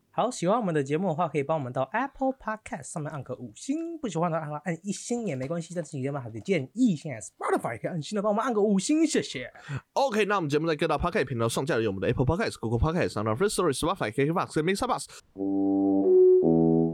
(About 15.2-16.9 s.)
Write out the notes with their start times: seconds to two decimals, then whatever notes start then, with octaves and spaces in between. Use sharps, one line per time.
15.38 G2
16.04 F#4
16.42 E2